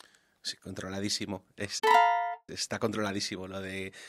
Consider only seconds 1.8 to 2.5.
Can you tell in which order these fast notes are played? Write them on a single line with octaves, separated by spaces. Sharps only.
A4 B5 A#5 F5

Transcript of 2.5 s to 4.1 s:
está controladísimo lo de,